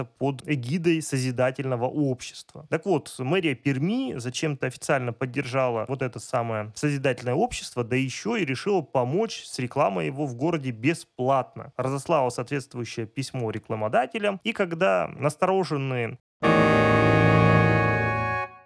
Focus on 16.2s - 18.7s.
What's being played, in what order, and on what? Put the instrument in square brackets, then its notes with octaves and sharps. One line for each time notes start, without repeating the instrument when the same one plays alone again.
[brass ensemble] A1 [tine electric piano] E2 A2 D5 [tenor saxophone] D#3 [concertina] F#4 C#5 G#5